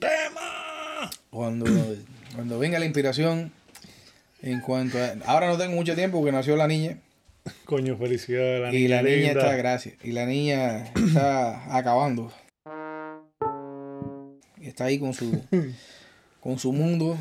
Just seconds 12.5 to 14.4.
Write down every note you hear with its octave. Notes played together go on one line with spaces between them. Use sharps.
D#3
C#3 A4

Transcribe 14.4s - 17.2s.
Está ahí con su, con su mundo